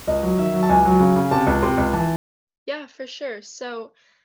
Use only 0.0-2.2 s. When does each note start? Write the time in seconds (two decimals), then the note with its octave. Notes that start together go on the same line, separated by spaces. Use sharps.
0.07 C#2 D#5
0.23 F#3
0.38 D#3 E5
0.54 F#3
0.63 A5
0.69 C#2 G#5
0.85 F#3
1.00 C#3
1.16 C#3
1.31 C3 A5
1.47 C#2
1.62 C3 C6
1.77 C#2
1.93 E3 A5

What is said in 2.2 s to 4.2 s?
Yeah, for sure. So,